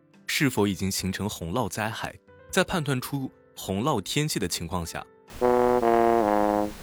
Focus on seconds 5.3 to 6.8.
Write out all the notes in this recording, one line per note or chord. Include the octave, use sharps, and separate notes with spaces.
B2
A#2
G#2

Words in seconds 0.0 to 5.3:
是否已经形成洪涝灾害。在判断出洪涝天气的情况下，